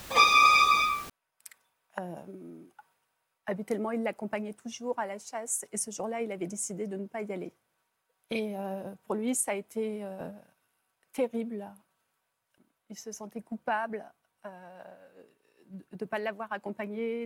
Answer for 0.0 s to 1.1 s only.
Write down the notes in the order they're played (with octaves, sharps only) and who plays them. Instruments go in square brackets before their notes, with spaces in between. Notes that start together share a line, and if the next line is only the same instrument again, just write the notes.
[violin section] D6 D#6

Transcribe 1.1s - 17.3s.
Euh, habituellement, il l'accompagnait toujours à la chasse et ce jour-là, il avait décidé de ne pas y aller. Et euh, pour lui, ça a été terrible. Il se sentait coupable de ne pas l'avoir accompagné.